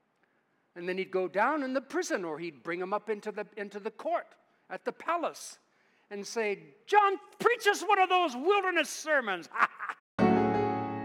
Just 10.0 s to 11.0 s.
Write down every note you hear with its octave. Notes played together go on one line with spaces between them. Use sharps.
A2 F#3 A3 C#4 F#4
G#4
G#4